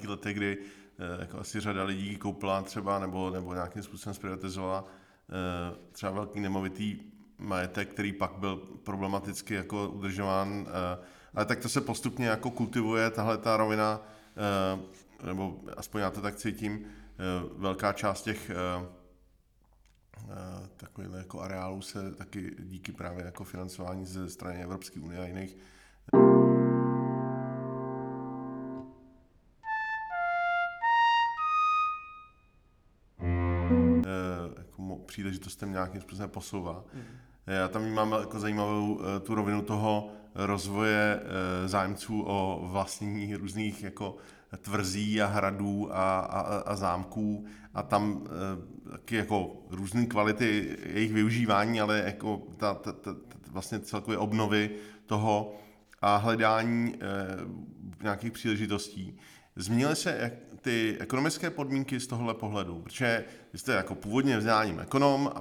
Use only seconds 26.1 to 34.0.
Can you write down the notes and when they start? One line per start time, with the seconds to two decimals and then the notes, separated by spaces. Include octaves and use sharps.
26.13 C3 G3 A#3 F4
29.66 A5
30.12 F5
30.84 A#5
31.39 D#6
33.19 F2
33.69 B3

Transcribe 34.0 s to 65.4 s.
jako příležitostem nějakým způsobem posouvá. Mm. Já tam mám jako zajímavou tu rovinu toho rozvoje zájemců o vlastnění různých jako tvrzí a hradů a, a, a zámků a tam taky jako různé kvality jejich využívání, ale jako ta, ta, ta, ta vlastně celkové obnovy toho a hledání nějakých příležitostí. Změnily se ty ekonomické podmínky z tohohle pohledu, protože jste jako původně vzděláním ekonom a